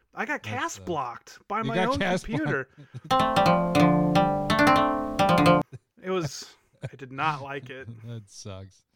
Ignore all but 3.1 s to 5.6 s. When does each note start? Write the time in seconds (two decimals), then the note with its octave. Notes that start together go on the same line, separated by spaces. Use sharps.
3.11 C4
3.19 A3
3.36 G3
3.46 F3
3.75 D3 F3
4.15 G3
4.50 A3
4.59 D4
4.67 C4
4.76 A3
5.19 G3
5.29 F3
5.38 D3
5.46 F3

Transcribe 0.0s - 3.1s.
I got cast sucks. blocked by You my own computer.